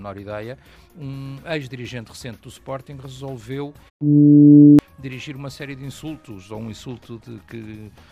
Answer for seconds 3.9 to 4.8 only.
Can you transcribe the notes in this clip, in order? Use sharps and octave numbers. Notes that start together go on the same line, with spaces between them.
D3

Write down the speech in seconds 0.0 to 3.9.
menor ideia, um ex-dirigente recente do Sporting resolveu